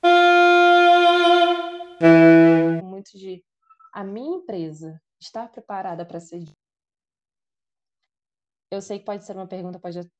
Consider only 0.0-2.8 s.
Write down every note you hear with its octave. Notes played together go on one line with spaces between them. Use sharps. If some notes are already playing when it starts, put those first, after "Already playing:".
F4
E3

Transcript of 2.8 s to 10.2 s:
muito de a minha empresa estar preparada para ser. Eu sei que pode ser uma pergunta, pode,